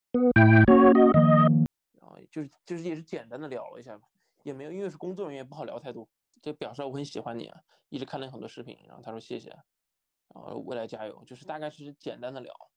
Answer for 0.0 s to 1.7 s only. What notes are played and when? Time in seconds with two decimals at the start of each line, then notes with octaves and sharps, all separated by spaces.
0.14 B3
0.36 A2 E4 G5
0.68 A#3 C#4 F#4 C#5
0.95 F#4 D#5
1.14 D#3 F3 A#3 D#5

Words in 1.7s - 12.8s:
然后就是就是也是简单的聊了一下吧。也没有，因为是工作人员，不好聊太多，就表示我很喜欢你，啊，一直看了很多视频，然后他说谢谢，然后未来加油，就是大概是简单的聊，